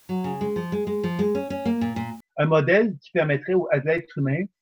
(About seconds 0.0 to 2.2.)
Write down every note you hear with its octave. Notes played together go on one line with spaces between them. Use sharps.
F#3
C#3
G#3
F3
G#3
G#3
F3
G#3
C#4
C#4
A#3
A#2
A#2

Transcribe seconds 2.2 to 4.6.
Un modèle qui permettrait à l'être humain